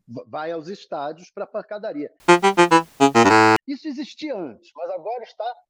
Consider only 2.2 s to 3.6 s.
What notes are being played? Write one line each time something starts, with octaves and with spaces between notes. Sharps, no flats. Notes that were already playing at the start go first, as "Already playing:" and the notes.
F3
G3
F3
E3
C#3
A#2
G2
A2